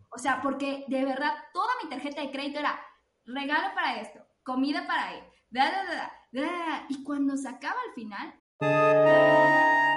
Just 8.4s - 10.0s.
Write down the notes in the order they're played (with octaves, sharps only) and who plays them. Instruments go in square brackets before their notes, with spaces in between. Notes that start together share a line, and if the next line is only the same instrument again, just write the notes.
[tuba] D3 [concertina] G#4 A5 D#6 [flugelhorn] D#5
[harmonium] C4 D#4 E4 [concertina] A#5
[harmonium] G#5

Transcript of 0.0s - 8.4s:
O sea, porque de verdad toda mi tarjeta de crédito era regalo para esto, comida para él, y cuando se acaba al final,